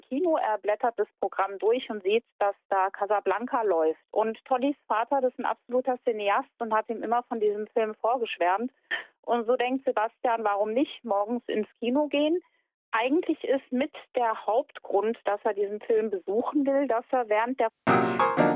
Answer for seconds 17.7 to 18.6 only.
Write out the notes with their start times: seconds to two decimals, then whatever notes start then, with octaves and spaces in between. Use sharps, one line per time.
17.87 A#1 C3 F#3 G5 D#6 E6
18.19 A#4 C5 G#5 C#6 D#6
18.37 D3 F3 F#3 A#3 D4 D#4